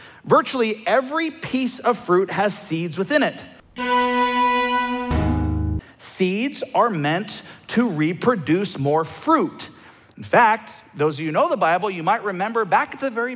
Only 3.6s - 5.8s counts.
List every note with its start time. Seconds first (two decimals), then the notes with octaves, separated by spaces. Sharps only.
3.78 B3 B4
5.11 D#2 G#2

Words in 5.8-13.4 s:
Seeds are meant to reproduce more fruit. In fact, those of you know the Bible, you might remember back at the very